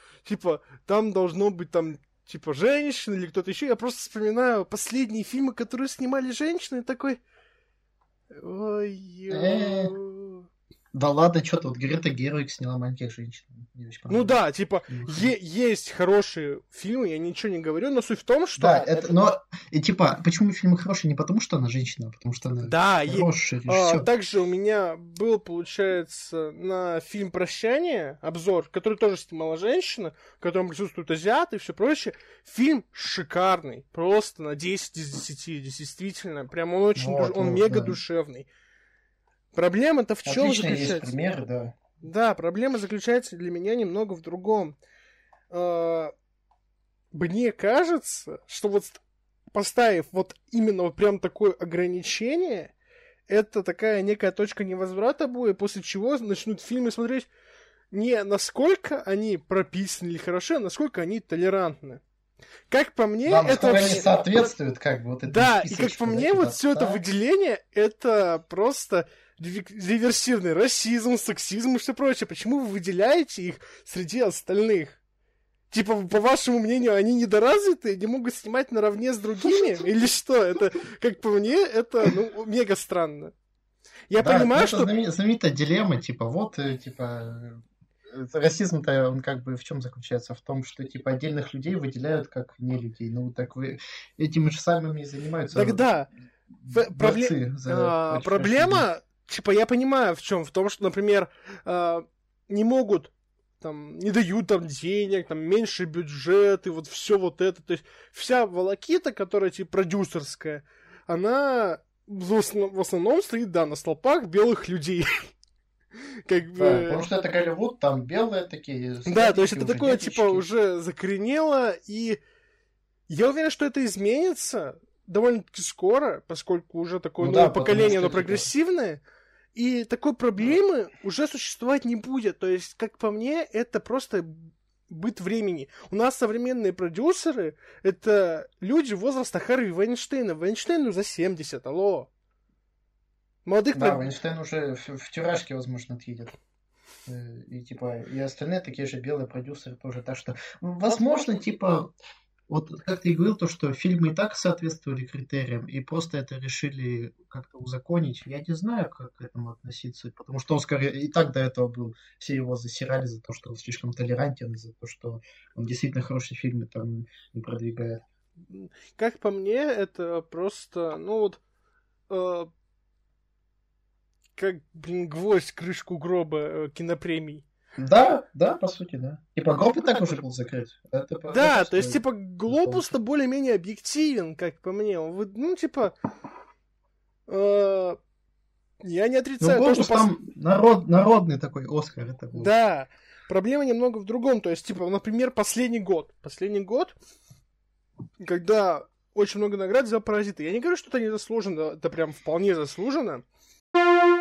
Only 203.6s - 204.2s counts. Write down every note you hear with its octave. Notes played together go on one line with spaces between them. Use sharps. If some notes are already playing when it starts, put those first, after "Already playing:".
F4